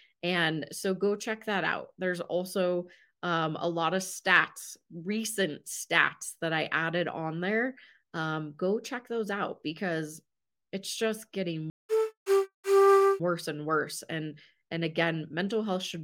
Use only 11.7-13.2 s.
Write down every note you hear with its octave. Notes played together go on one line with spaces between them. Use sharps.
A4
G4
G4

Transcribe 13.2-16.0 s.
worse and worse. And and again, mental health should